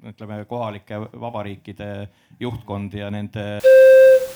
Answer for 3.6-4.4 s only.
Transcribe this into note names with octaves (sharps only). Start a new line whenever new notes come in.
C5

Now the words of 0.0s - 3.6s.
ütleme kohalike vabariikide juhtkondi ja nende